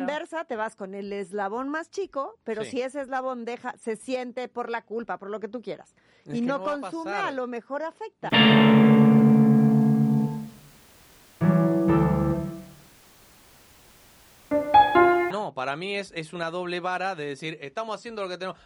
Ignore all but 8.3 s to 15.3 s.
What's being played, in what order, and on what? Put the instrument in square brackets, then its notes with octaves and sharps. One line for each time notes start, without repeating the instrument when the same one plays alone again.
[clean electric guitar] C#2 D3 A3 A#3 D5 A#5
[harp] E3 F#3 G3 C#4 D4
D2 E3 A4 G5 E6
[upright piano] D4
G#5
F4